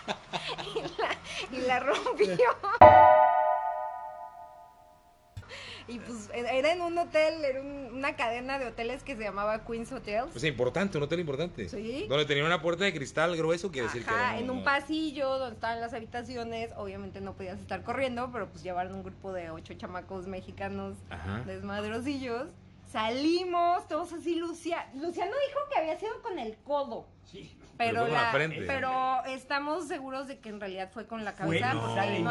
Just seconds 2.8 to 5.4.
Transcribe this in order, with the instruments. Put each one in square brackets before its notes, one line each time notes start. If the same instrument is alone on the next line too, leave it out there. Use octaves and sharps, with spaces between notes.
[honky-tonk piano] D#5 F5 F#5 A5 B5 B6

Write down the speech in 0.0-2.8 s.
y, la, y la rompió.